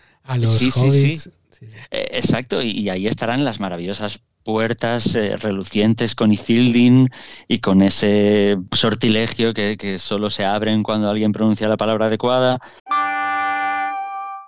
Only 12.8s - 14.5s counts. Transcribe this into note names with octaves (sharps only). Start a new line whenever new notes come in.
D4 G5 D6